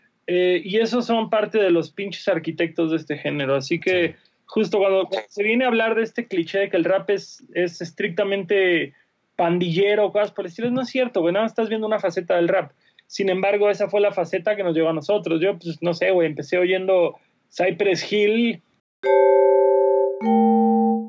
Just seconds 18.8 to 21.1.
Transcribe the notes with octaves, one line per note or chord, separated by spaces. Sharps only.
G4 C5 C#5 A5
A3 A#4 G5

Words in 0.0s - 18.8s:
eh, y esos son parte de los pinches arquitectos de este género. Así que Sí. justo cuando se viene a hablar de este cliché de que el rap es, es estrictamente pandillero, cosas por el estilo, no es cierto, güey. Nada más estás viendo una faceta del rap. Sin embargo, esa fue la faceta que nos llevó a nosotros. Yo, pues, no sé, güey, empecé oyendo Cypress Hill